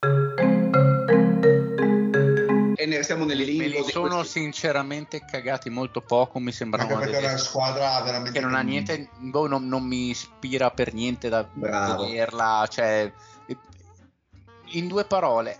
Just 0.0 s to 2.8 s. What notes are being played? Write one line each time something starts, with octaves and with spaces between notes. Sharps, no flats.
C#3 G#4
F3 G#3 C4 C5
C#3 C5
F3 G#3 C4 A#4
C#3 A#4
G#3 C4 G#4
C#3 G#4
G#4
G#3 C4